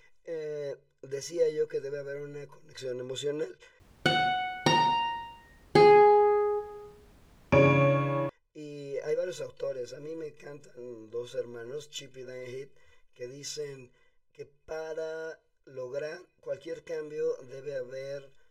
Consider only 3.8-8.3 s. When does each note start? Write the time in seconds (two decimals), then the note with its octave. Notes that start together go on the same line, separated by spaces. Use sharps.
4.06 F#5
4.66 A#5
5.75 G#4
7.52 C#3 E3 D4 C#5 D7